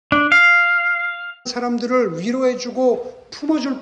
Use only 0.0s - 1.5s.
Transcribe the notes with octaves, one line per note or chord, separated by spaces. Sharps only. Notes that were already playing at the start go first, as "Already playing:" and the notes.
D4
F5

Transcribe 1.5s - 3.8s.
사람들을 위로해주고 품어줄